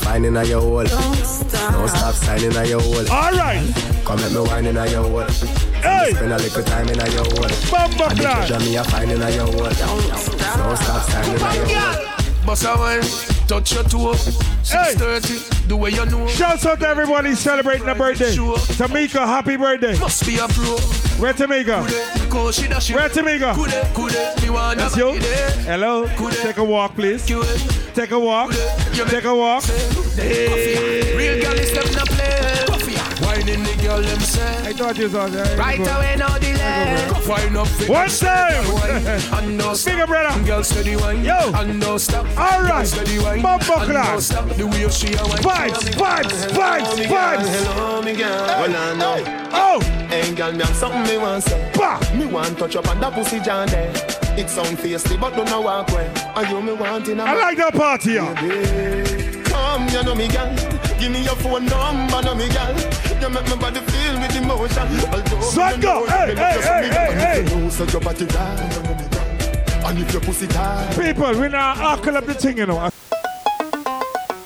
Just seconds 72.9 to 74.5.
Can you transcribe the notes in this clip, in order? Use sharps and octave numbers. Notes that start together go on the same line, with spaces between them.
E5
F#5
G#5
D#4
D4
C4
C5
F#5
F#3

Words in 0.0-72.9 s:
find in a your hole. Don't stop signing a your hole. All right. Come make me wine in a your hole. Hey. Spend a little time in a your hole. Bumba I the treasure me a find in a your hole. Don't stop signing a your hole. Bust a wine, touch your toe. 630, the way you know. Shouts out to everybody celebrating a birthday. Tamika, happy birthday. Must be a pro. Where Tamika? Cause she da. Where Tamika? Kude, kude, me wanna That's you. Hello. Take a walk, please. Take a walk. Take a walk. Real girl is play. Whining the girl them. I thought you was there. Right away, no delay. Wine up. One time. And no stop. Bigger brother. Girl steady wine. Yo. And no stop. All right. Steady wine. Bumbo And no class. stop. The way she a wine. Vibes, vibes, vibes, vibes. Hello, me girl. Well, I know. Oh. Hey, girl, me have something me want say. Bah. Me want touch up on that pussy John there. It sound feisty, but don't know walk away. Are you me want in a I like that party, yo. Come, you know me, girl. Give me your phone number, know me, girl. You make my body feel with emotion. Although me go. Hey, hey, hey, hey, hey. if you know, so your body right, And if your pussy tight. People, we now huckle up the thing, you know. I